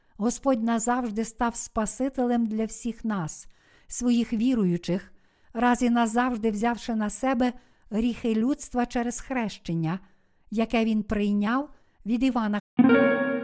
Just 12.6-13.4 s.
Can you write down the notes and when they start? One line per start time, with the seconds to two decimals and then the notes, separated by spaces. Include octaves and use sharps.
12.79 B3
12.84 C4
12.89 A#4
12.94 C#5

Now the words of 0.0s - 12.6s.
Господь назавжди став Спасителем для всіх нас, своїх віруючих, раз і назавжди взявши на себе гріхи людства через хрещення, яке Він прийняв від Івана